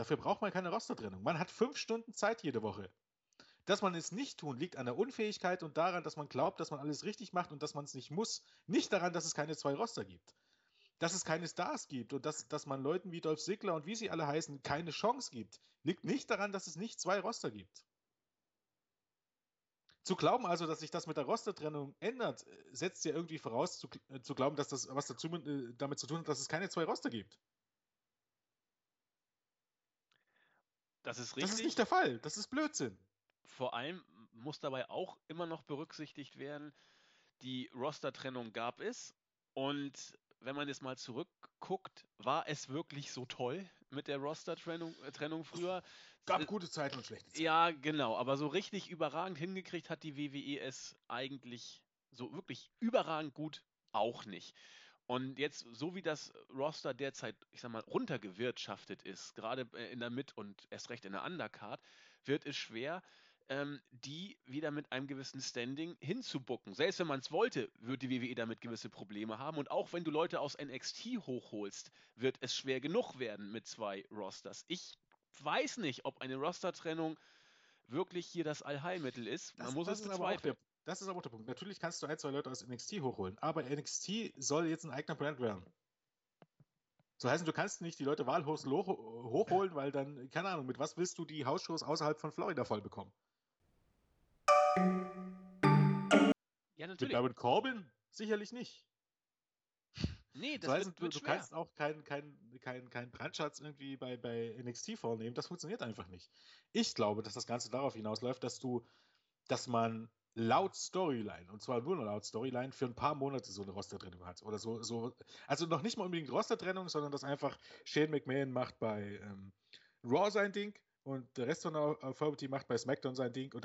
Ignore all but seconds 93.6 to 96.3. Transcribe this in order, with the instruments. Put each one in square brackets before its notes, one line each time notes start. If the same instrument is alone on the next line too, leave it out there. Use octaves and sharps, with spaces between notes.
[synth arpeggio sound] D5 F#5 D6 D#6
F#3
D3 G3 A5 D6
G3 A3 C#4 D4 D#5 F5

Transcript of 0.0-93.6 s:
Dafür braucht man keine Rostertrennung. Man hat fünf Stunden Zeit jede Woche. Dass man es nicht tun, liegt an der Unfähigkeit und daran, dass man glaubt, dass man alles richtig macht und dass man es nicht muss. Nicht daran, dass es keine zwei Roster gibt. Dass es keine Stars gibt und dass, dass man Leuten wie Dolph Ziggler und wie sie alle heißen keine Chance gibt, liegt nicht daran, dass es nicht zwei Roster gibt. Zu glauben also, dass sich das mit der Rostertrennung ändert, setzt ja irgendwie voraus, zu, äh, zu glauben, dass das was dazu, äh, damit zu tun hat, dass es keine zwei Roster gibt. Das ist Das richtig. ist nicht der Fall. Das ist Blödsinn. Vor allem muss dabei auch immer noch berücksichtigt werden, die Roster-Trennung gab es. Und wenn man jetzt mal zurückguckt, war es wirklich so toll mit der Roster-Trennung äh, Trennung früher? Gab Äh, gute Zeiten und schlechte Zeiten. Ja, genau. Aber so richtig überragend hingekriegt hat die WWE es eigentlich so wirklich überragend gut auch nicht. Und jetzt, so wie das Roster derzeit, ich sag mal, runtergewirtschaftet ist, gerade äh, in der Mid- und erst recht in der Undercard, wird es schwer, ähm, die wieder mit einem gewissen Standing hinzubucken. Selbst wenn man es wollte, wird die WWE damit gewisse Probleme haben. Und auch wenn du Leute aus NXT hochholst, wird es schwer genug werden mit zwei Rosters. Ich weiß nicht, ob eine Rostertrennung wirklich hier das Allheilmittel ist. Man Das, muss das es ist aber auch der, bezweifeln. Das ist aber der Punkt. Natürlich kannst du ein, zwei Leute aus NXT hochholen, aber NXT soll jetzt ein eigener Brand werden. So heißen, du kannst nicht die Leute wahllos hochholen, weil dann, keine Ahnung, mit was willst du die Hausshows außerhalb von Florida voll bekommen?